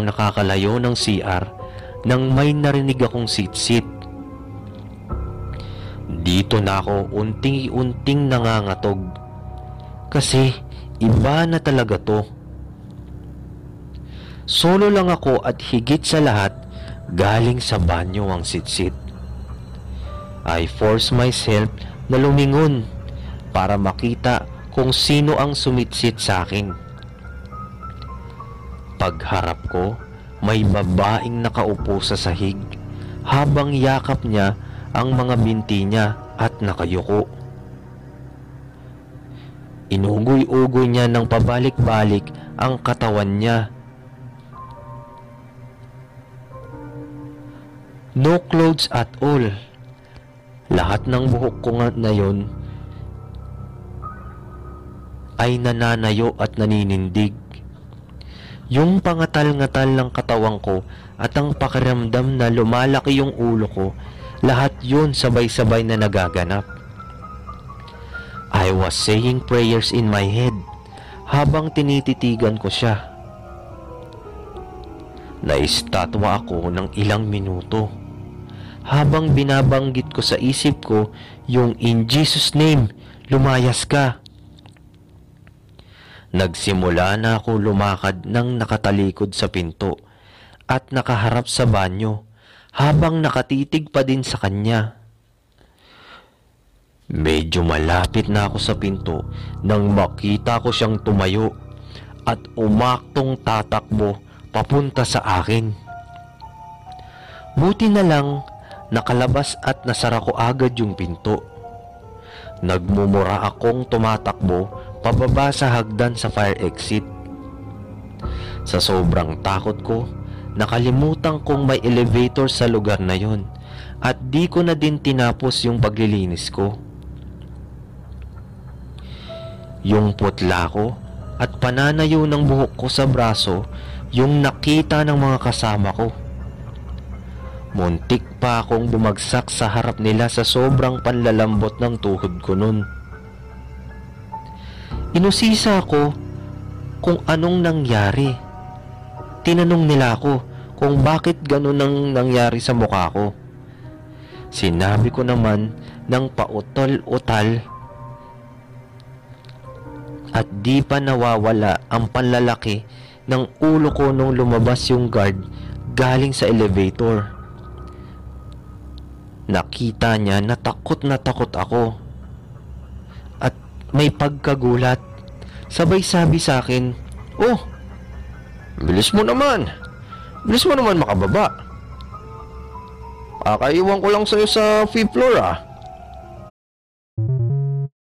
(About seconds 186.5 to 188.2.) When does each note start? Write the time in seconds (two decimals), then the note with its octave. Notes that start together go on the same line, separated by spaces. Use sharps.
187.18 A2
187.28 C3
187.39 A#2
187.49 C#3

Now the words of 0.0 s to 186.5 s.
nakakalayo ng CR nang may narinig akong sit-sit. Dito na ako unting-unting nangangatog. Kasi iba na talaga to. Solo lang ako at higit sa lahat, galing sa banyo ang sit-sit. I force myself na lumingon para makita kung sino ang sumitsit sa akin. Pagharap ko, may babaeng nakaupo sa sahig habang yakap niya ang mga binti niya at nakayuko. Inugoy-ugoy niya ng pabalik-balik ang katawan niya. No clothes at all. Lahat ng buhok ko nga na yon ay nananayo at naninindig. Yung pangatal-ngatal ng katawan ko at ang pakiramdam na lumalaki yung ulo ko, lahat yun sabay-sabay na nagaganap. I was saying prayers in my head habang tinititigan ko siya. Naistatwa ako ng ilang minuto habang binabanggit ko sa isip ko yung in Jesus name, lumayas ka. Nagsimula na ako lumakad ng nakatalikod sa pinto at nakaharap sa banyo habang nakatitig pa din sa kanya. Medyo malapit na ako sa pinto nang makita ko siyang tumayo at umaktong tatakbo papunta sa akin. Buti na lang nakalabas at nasara ko agad yung pinto. Nagmumura akong tumatakbo pababa sa hagdan sa fire exit. Sa sobrang takot ko, nakalimutan kong may elevator sa lugar na yon at di ko na din tinapos yung paglilinis ko. Yung putla ko at pananayo ng buhok ko sa braso yung nakita ng mga kasama ko. Muntik pa akong bumagsak sa harap nila sa sobrang panlalambot ng tuhod ko nun. Inusisa ako kung anong nangyari. Tinanong nila ako kung bakit ganun ang nangyari sa mukha ko. Sinabi ko naman ng pautol-utal at di pa nawawala ang panlalaki ng ulo ko nung lumabas yung guard galing sa elevator. Nakita niya na takot na takot ako. At may pagkagulat. Sabay sabi sa akin, Oh, bilis mo naman. Bilis mo naman makababa. Kakaiwan ko lang sa'yo sa fifth floor ah.